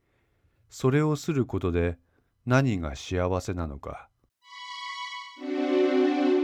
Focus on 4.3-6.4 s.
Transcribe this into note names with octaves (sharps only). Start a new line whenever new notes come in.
B5 C#6
C4 D4 F#4